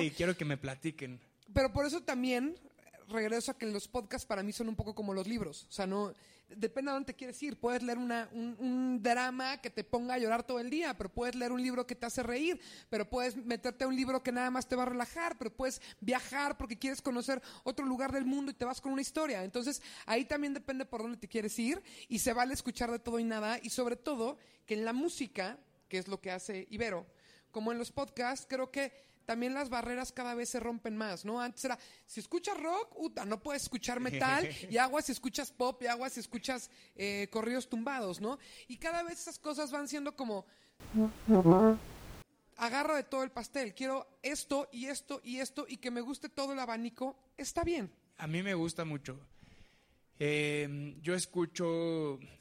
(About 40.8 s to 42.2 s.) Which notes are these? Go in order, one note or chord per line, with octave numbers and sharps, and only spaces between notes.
A3
A3
F#3
E3
F#3
A3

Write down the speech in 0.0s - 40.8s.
Sí, quiero que me platiquen. Pero por eso también regreso a que los podcasts para mí son un poco como los libros. O sea, no. Depende de dónde quieres ir. Puedes leer una, un, un drama que te ponga a llorar todo el día, pero puedes leer un libro que te hace reír, pero puedes meterte a un libro que nada más te va a relajar, pero puedes viajar porque quieres conocer otro lugar del mundo y te vas con una historia. Entonces, ahí también depende por dónde te quieres ir y se vale escuchar de todo y nada. Y sobre todo, que en la música que es lo que hace Ibero, como en los podcasts, creo que también las barreras cada vez se rompen más, ¿no? Antes era, si escuchas rock, uta, no puedes escuchar metal, y aguas si escuchas pop, y aguas si escuchas eh, corridos tumbados, ¿no? Y cada vez esas cosas van siendo como,